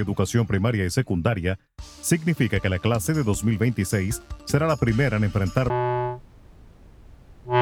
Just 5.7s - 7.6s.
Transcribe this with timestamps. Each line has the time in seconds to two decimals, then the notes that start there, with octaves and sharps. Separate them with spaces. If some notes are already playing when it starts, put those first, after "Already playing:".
Already playing: B2
7.47 B2